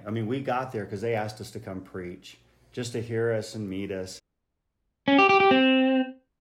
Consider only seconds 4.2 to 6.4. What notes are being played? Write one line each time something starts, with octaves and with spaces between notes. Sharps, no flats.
C#4
G4
G4
G4
C4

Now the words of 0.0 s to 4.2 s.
I mean, we got there because they asked us to come preach, just to hear us and meet us.